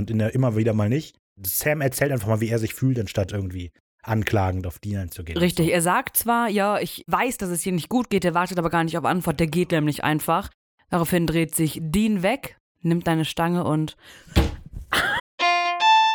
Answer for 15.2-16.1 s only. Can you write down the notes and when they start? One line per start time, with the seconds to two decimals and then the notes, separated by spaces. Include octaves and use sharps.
15.40 F4
15.80 A5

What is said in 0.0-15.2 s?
und in der, immer wieder mal nicht. Sam erzählt einfach mal, wie er sich fühlt, anstatt irgendwie anklagend auf Dean einzugehen. Richtig. Er sagt zwar, ja, ich weiß, dass es hier nicht gut geht, er wartet aber gar nicht auf Antwort, der geht nämlich einfach. Daraufhin dreht sich Dean weg, nimmt deine Stange und